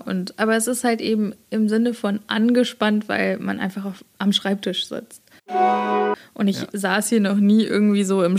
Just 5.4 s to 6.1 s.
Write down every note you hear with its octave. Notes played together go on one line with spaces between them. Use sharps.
G#3 D#4 F#4 G#4 B4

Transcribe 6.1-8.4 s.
Und ich Ja. saß hier noch nie irgendwie so im